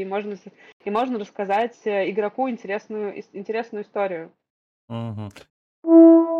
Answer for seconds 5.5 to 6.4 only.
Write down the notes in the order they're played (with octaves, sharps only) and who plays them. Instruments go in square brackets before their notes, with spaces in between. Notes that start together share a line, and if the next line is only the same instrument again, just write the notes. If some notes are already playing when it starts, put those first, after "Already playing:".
[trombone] E4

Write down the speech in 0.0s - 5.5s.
можно, и можно рассказать э, игроку интересную, интересную историю. Угу.